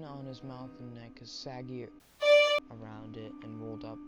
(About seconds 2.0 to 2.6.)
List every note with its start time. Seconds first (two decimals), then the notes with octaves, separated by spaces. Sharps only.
2.22 D5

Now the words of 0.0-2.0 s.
on his mouth and neck is saggy